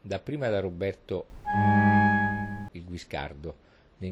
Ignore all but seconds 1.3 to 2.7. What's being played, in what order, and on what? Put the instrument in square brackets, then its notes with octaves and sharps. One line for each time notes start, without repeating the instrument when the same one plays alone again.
[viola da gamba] G#2 G3 [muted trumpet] G#5